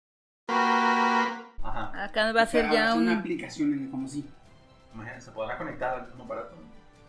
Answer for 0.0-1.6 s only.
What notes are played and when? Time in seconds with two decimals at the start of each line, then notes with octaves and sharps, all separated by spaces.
0.49 A#3 F#4 G4 B4 C6